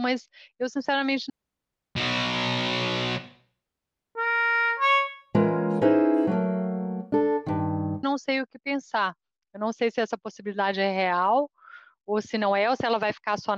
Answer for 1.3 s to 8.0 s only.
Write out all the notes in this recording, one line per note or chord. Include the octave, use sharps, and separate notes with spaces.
B2 F#3
A#4
C#5
E3 G#3 A#3 C#4 F4 A#4
C#4 D#4 E4 G#4 B4 C5
F#3 A3 A#3
D4 A4
G2 D#3